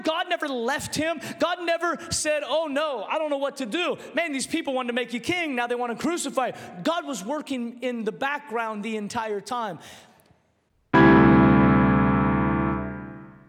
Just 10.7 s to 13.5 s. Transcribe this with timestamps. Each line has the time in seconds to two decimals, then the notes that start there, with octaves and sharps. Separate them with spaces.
10.94 D2 C3 G3 E4 B5 G#6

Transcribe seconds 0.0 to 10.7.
God never left him. God never said, Oh no, I don't know what to do. Man, these people wanted to make you king. Now they want to crucify. God was working in the background the entire time.